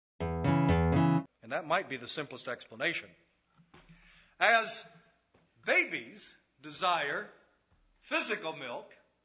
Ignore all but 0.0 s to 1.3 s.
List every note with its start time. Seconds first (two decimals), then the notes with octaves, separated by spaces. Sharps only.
0.20 E2
0.44 C#3 E3
0.68 E2
0.92 C#3 E3